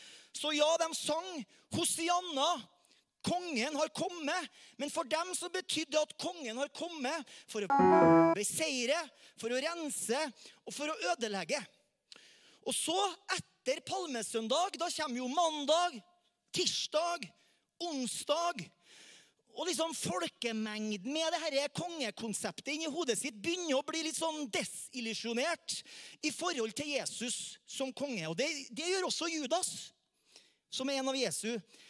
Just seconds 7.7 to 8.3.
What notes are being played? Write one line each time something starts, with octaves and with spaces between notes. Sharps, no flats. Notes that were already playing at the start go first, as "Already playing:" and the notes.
Already playing: C#4
F#3
E4
E3